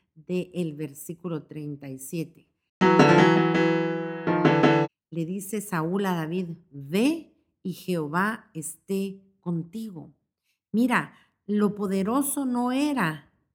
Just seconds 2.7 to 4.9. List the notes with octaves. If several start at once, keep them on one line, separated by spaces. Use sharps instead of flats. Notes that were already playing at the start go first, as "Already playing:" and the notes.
E3 F#3
D3 E3
F3
E3 F#3
E3 F#3
E3 F#3
D#3 F3
D3 E3
D3 E3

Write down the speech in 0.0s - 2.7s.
del versículo 37.